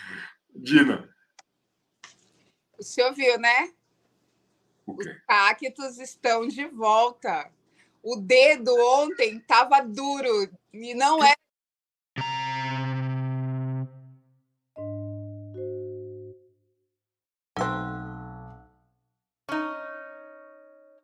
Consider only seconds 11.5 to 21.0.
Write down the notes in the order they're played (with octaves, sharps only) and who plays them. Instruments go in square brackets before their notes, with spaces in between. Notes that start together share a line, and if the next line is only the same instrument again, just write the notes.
[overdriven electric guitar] C3 A#5
[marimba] G#2 D4 D#5
F#4 C5
[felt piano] B1 [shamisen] A3 C4 [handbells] F#5 E6 F#6
[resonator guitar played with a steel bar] C#4 D#4